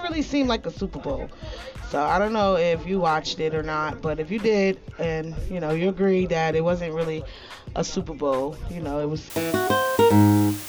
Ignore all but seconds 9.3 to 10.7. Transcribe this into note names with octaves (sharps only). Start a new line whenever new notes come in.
E3
F#4
C5
A#4
G#2